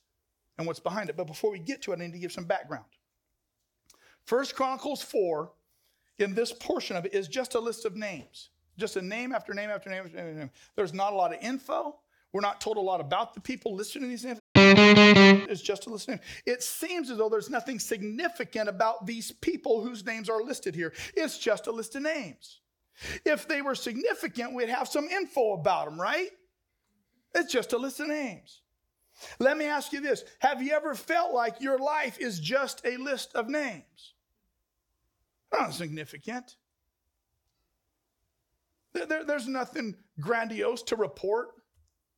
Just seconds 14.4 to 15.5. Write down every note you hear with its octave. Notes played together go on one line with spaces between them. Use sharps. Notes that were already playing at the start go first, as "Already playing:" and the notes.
G3
G#3
G#3
G3